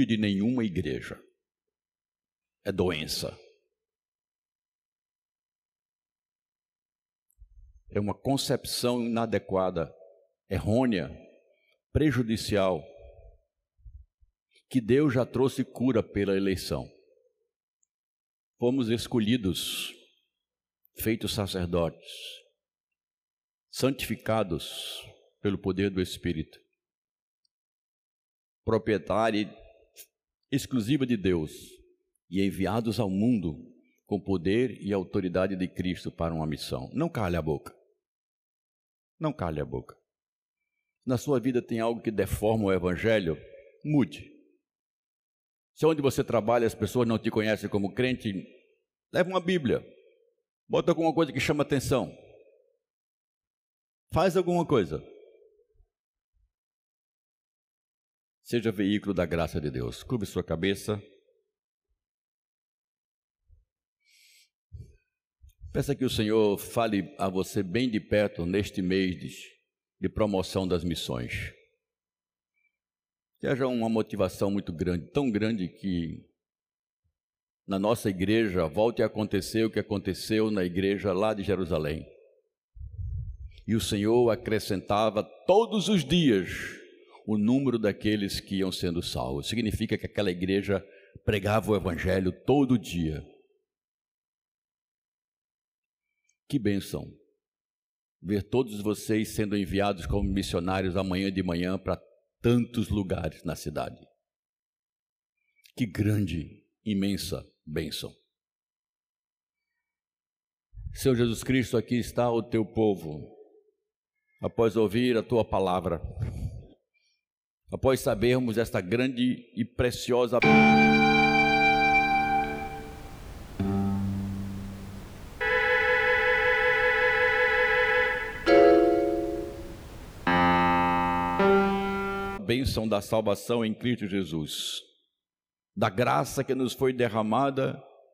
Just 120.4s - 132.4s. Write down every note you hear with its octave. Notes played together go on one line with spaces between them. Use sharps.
D2 D3 G5
G2
A4 B4 G#5
E4 F4 G#4 B4 C#5 F5
F2
G3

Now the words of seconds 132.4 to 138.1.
bênção da salvação em Cristo Jesus, da graça que nos foi derramada